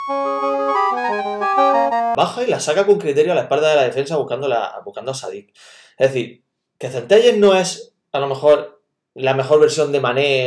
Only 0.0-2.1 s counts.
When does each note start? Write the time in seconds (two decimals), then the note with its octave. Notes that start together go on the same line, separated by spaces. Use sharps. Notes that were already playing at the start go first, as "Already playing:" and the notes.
Already playing: C#6
0.09 C#4
0.25 G#4
0.42 C#4
0.58 G#4
0.68 C#6
0.75 G4 B5
0.91 B3
0.96 G#5
1.04 A#5
1.08 G#3 G#5
1.18 G5
1.24 G#3
1.41 G4 G#5
1.57 C#4 G5
1.74 A#3 A#5
1.91 A#3 A#5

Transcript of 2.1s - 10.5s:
baja y las saca con criterio a la espalda de la defensa buscando, buscando a Sadik. Es decir, que Centelles no es a lo mejor la mejor versión de Mané